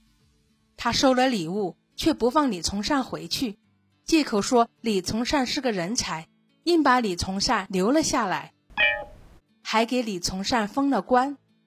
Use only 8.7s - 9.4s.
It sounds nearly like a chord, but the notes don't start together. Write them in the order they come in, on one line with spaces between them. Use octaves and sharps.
G#5 D#5 D5